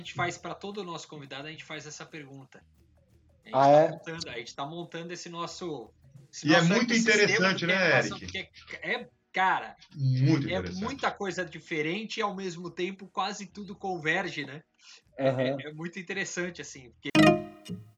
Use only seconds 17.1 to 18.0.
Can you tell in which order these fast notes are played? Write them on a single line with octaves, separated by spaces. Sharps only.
D#4 E5 D#5 F4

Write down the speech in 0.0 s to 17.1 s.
gente faz para todo o nosso convidado, a gente faz essa pergunta. A gente ah, tá é? Montando, a gente está montando esse nosso e é muito interessante, né, Eric? É, cara, muito é muita coisa diferente e ao mesmo tempo quase tudo converge, né? Uhum. É, é, muito interessante, assim, porque